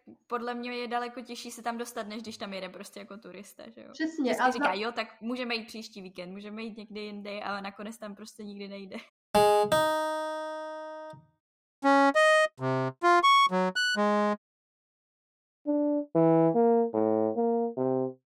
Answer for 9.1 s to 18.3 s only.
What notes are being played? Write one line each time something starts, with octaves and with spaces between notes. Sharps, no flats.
G#3
D#4
C#4
D#5
C3
F4
C#6
F#3
F#6
G#3
D4
E3
A#3
A2
A#3
C3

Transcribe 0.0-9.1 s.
podle mě je daleko těžší se tam dostat, než když tam jede prostě jako turista, že jo? Přesně. a říká, jo, tak můžeme jít příští víkend, můžeme jít někdy jinde, ale nakonec tam prostě nikdy nejde.